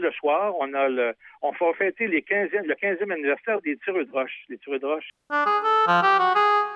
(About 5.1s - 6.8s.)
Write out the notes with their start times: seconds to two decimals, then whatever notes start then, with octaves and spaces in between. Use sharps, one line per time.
5.31 D4
5.46 G#4
5.64 A4
5.87 F3
6.02 G4
6.19 F#4
6.35 G#4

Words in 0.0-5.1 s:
le soir, on a le, on va fêter les 15e, le 15e anniversaire des tireux de roche. Les tireux de roche,